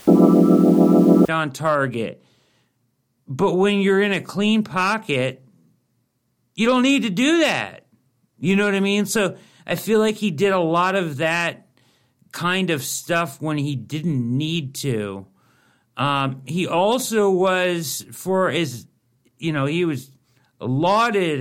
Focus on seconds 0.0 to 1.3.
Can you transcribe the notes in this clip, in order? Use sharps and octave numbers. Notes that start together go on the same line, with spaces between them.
F3 F#3 G#3 B3 D4 E4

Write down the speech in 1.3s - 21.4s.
on target but when you're in a clean pocket you don't need to do that. You know what I mean? So I feel like he did a lot of that kind of stuff when he didn't need to. Um, he also was for his, you know, he was lauded